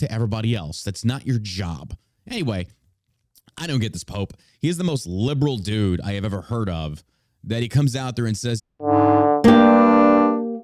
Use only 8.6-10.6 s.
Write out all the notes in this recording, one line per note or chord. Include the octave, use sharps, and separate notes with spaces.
G#2 D3
G2 A#3 D4 G4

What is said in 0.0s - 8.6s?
to everybody else. That's not your job. Anyway, I don't get this Pope. He is the most liberal dude I have ever heard of. That he comes out there and says